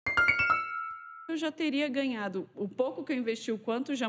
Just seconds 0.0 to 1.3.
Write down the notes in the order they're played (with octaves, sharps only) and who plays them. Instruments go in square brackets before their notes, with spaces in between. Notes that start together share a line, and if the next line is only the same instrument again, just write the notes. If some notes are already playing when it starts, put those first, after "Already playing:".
[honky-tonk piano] C7
F6
C#7
E7
E6